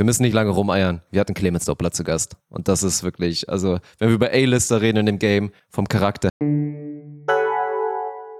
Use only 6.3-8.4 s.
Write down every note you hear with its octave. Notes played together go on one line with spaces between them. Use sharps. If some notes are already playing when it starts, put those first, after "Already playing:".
D3
G4 A4 C#5 F#5 G#5 B5